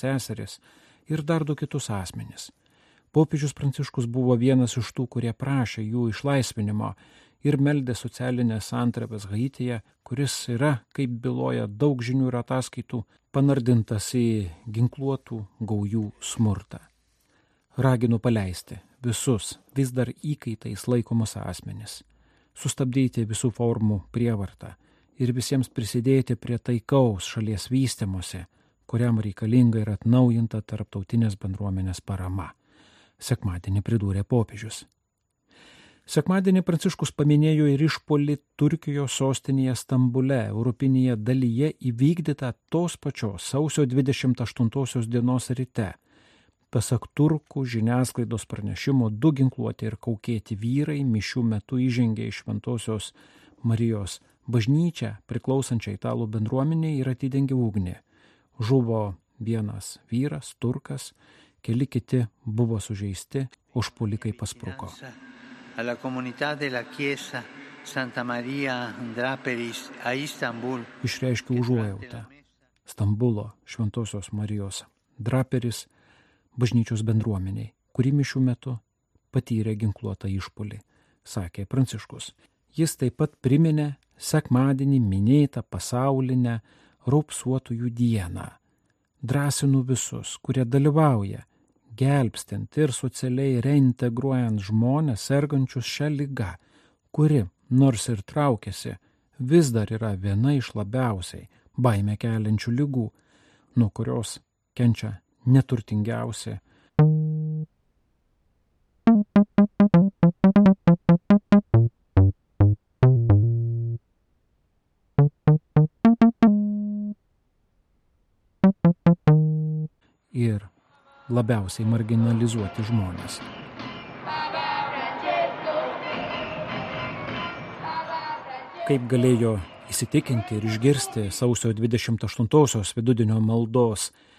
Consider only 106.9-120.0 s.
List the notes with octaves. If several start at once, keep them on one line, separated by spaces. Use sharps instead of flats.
D#3
A#3
G#3
G#3
G#3
G#3
F3
G3
F3
G3
G#3
G3
F3
F3
G#3
G#3
A#2
G2
G#2
C3
A#2
G#2
A#2
D3
D#3
D#3
A#3
A#3
A#3
G#3
G3
F3
F3
D#3